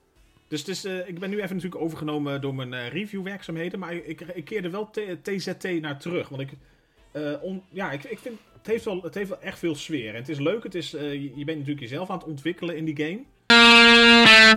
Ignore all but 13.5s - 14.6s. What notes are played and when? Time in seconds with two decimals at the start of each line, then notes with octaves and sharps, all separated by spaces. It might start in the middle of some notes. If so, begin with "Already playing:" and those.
Already playing: A#3
14.26 A3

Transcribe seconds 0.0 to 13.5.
Dus het is, eh, ik ben nu even natuurlijk overgenomen door mijn eh, reviewwerkzaamheden. Maar ik, ik keerde wel TZT naar terug. Want ik, eh, on- ja, ik, ik vind het heeft, wel, het heeft wel echt veel sfeer. En het is leuk. Het is, je je bent natuurlijk jezelf aan het ontwikkelen in die game.